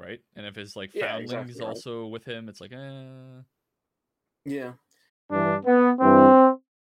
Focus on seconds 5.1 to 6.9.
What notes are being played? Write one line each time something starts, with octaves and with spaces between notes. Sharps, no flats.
G2 E3 D4
B3
G2 E3 C4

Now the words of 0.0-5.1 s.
right? And if his like Yeah, foundling exactly, is right. also with him, it's like, eh. Yeah,